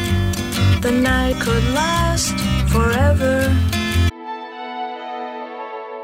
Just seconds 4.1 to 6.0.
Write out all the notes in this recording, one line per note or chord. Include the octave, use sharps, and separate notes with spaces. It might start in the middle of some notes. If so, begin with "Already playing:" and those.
Already playing: B3 E4 A4
A5
F#5
D#5
C#5